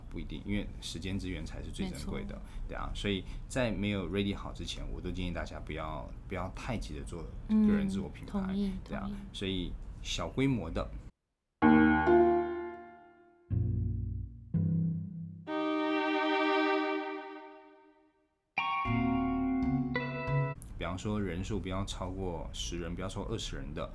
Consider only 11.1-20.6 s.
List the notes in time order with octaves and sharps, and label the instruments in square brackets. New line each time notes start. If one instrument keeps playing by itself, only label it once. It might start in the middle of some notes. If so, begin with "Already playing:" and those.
[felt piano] D#2
F4
[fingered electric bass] A#1 F#2 A#2
G2 E3
[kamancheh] D#4 G4
[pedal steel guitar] G5 A#5 C#6
[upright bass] D#1 A#2 [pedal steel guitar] C4 F#4 F5
[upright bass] C#3 B3
[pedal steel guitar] B4 E5
[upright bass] C#3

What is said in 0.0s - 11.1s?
不一定，因为时间资源才是最珍贵的，对啊。所以在没有 ready 好之前，我都建议大家不要不要太急着做个人自我品牌，同意对啊同意。所以小规模的，